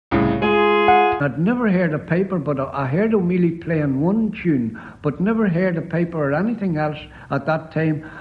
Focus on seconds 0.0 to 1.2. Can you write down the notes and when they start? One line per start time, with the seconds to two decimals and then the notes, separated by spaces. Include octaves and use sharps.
0.11 C2 A2 C#3
0.42 G#3 F4 G#4
0.88 F#5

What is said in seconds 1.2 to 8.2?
I'd never heard a paper, but I heard O'Mealy playing one tune, but never heard a paper or anything else at that time,